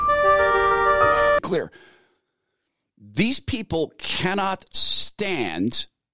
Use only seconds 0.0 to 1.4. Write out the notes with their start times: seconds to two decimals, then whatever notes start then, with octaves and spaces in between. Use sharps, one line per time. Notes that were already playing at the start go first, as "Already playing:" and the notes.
Already playing: D6
0.08 D5
0.24 G4
0.39 A#4
0.54 G4
0.70 A#4
0.86 D5
1.01 A#4 D#6
1.16 D5